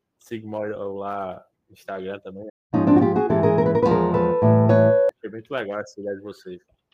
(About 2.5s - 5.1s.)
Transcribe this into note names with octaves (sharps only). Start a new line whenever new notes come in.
G#2 F3 G#3 C#4 D#4
C4 D4
F#4
F4 G4
F#4 G#4
G#2 E3 G#3 G4 A4
G#4 A#4
A#4
B4
A#4
E2 C3 F3 G#3 B4
G#4 A#4
A4 B4
A2 E3 G3
B4 C#5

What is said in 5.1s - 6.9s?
Achei muito legal essa ideia de vocês.